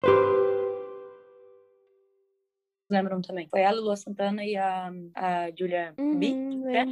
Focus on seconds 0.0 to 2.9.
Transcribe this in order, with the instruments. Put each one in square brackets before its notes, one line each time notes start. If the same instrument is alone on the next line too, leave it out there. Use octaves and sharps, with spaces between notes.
[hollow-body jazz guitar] G4 B4 C5